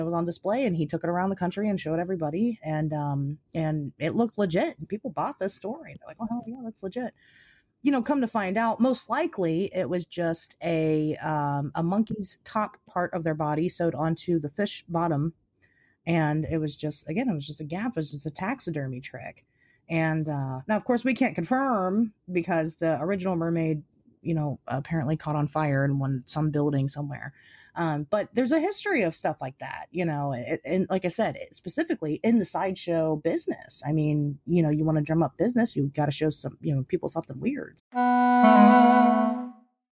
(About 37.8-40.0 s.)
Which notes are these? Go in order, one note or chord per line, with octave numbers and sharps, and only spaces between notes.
B3
A3
G#3
A3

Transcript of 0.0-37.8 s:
was on display and he took it around the country and showed everybody and um and it looked legit and people bought this story. They're like, "Oh hell yeah, that's legit." You know, come to find out, most likely it was just a um a monkey's top part of their body sewed onto the fish bottom and it was just again, it was just a gaff, it was just a taxidermy trick. And uh now of course we can't confirm because the original mermaid you know apparently caught on fire in one some building somewhere. Um, but there's a history of stuff like that you know it, and like i said specifically in the sideshow business. I mean you know you want to drum up business you got to show some you know people something weird.